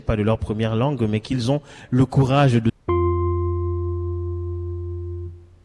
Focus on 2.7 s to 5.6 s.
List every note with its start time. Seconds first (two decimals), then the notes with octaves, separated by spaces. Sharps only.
2.88 F2 F4 C6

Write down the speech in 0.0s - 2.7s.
pas de leur première langue, mais qu'ils ont le courage de